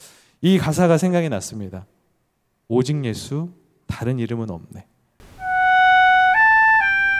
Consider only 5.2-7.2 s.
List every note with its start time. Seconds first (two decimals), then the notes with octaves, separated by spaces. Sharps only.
5.40 F#5
6.34 A5
6.81 G5